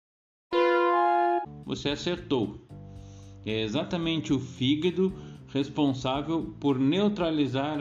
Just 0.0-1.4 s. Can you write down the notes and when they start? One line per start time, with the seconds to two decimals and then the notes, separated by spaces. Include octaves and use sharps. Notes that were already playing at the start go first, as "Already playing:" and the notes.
0.53 F4 B4
0.91 G#5